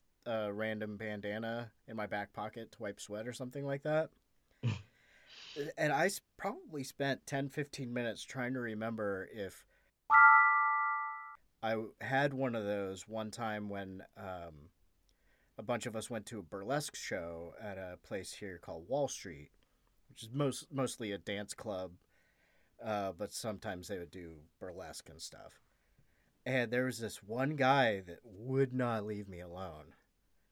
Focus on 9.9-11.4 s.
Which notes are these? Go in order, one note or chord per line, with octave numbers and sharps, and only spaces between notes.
A5 D6 E6 F6 B6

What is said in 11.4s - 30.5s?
I had one of those one time when um, a bunch of us went to a burlesque show at a place here called Wall Street, which is most mostly a dance club, uh, but sometimes they would do burlesque and stuff. And there was this one guy that would not leave me alone.